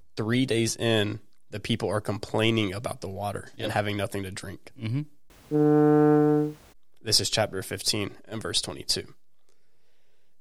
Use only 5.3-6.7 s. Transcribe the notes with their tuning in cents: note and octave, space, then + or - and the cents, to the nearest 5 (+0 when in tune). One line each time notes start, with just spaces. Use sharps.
D3 +35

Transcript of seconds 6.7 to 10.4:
This is chapter 15 and verse 22.